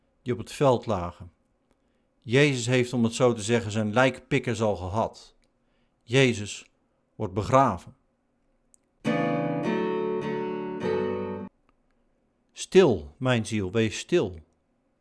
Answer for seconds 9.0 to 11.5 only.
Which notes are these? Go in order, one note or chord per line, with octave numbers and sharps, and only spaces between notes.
D2 C#3 E3 B3 D4
D3 F#3 A3
D3 F#3 A3
G2 F#3 B3 F#4 A4